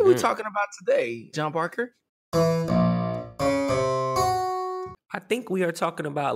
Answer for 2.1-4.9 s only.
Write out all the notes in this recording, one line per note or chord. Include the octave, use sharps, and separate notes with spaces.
E3
A#1
C#3
C3
F#4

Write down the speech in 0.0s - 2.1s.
are we mm-hmm. talking about today, John Parker?